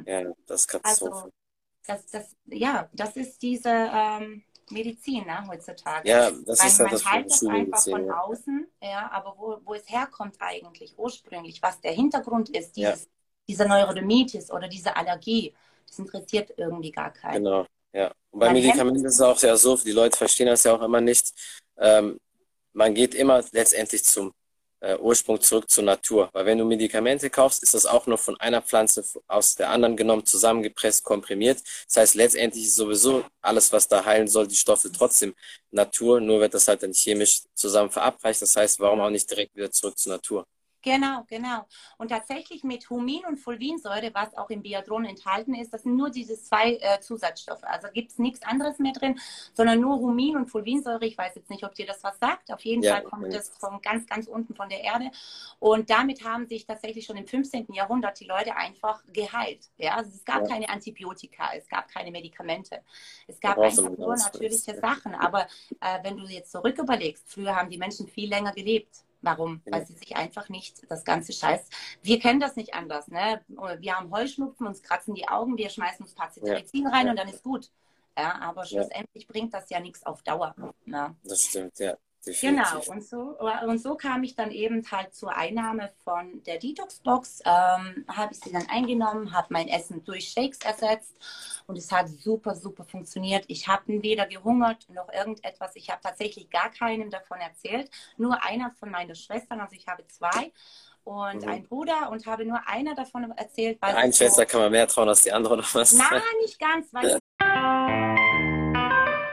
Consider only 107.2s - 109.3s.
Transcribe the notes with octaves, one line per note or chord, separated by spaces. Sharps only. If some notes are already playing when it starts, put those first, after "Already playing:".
G4
C4
A2
C6
D#2
B3
C5
D5